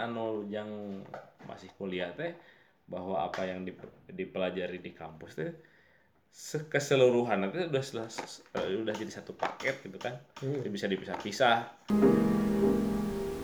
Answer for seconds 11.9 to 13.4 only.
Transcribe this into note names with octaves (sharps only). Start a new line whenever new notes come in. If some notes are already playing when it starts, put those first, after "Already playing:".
Already playing: E3 G#3 A#3 C#4 G4
C#3 E3 A#3 C#4 G4
C#3 E3 A#3 C#4 G4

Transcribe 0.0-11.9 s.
anu yang masih kuliah teh bahwa apa yang dip- dipelajari di kampus teh keseluruhan itu udah eh, udah jadi satu paket gitu kan. Itu bisa dipisah-pisah.